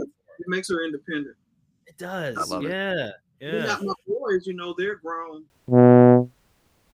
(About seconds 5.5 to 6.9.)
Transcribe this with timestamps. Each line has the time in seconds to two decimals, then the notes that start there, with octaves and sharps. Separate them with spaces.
5.71 B2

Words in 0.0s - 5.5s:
It makes her independent. It does. I love it. yeah. Yeah. my boys, you know, they're grown.